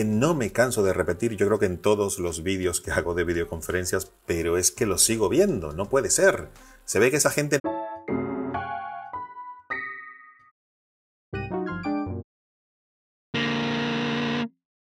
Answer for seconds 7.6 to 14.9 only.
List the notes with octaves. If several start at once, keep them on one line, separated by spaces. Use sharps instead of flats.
E4 C#5 E5 A5
C2 F#2 A3 G#4 C7
F5 G5 G#5 C#6 F#6
B5
D#6 A#6 B6 C#7
C2 G#2 G4 F#6 A#6 D#7
F#3 D#4 F4 F#4
G1 F3 C6 F6 G#6
G#3 D4 G5 D6 D7
F#2 A#2
D3 A#3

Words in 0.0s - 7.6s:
no me canso de repetir, yo creo que en todos los vídeos que hago de videoconferencias, pero es que lo sigo viendo, no puede ser. Se ve que esa gente